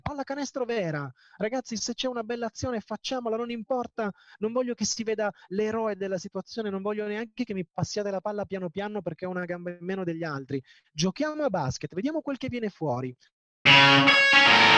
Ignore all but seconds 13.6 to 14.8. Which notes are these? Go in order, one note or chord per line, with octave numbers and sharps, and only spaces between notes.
C#3
C#5
C#4
A2 A#4